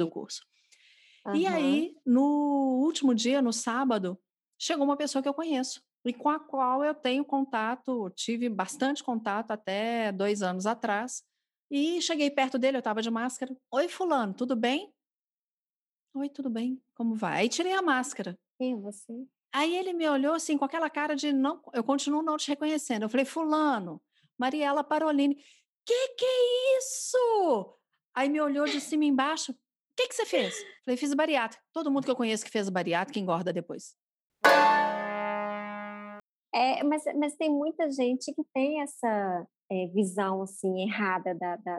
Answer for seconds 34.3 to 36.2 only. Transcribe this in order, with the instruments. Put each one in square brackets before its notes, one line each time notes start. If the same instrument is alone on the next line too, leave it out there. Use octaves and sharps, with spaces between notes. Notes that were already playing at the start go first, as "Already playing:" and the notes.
[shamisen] F3 C#5 [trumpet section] G#3 [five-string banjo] D4 F5 [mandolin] A5 F#6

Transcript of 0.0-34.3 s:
do curso. Uhum. E aí, no último dia, no sábado, chegou uma pessoa que eu conheço e com a qual eu tenho contato, tive bastante contato até dois anos atrás. E cheguei perto dele, eu estava de máscara. Oi, Fulano, tudo bem? Oi, tudo bem? Como vai? Aí tirei a máscara. Quem é você? Aí ele me olhou assim, com aquela cara de não, eu continuo não te reconhecendo. Eu falei, Fulano, Mariela Parolini que que é isso? Aí me olhou de cima e embaixo. O que que você fez? Falei, fiz bariátrica. Todo mundo que eu conheço que fez bariátrica engorda depois.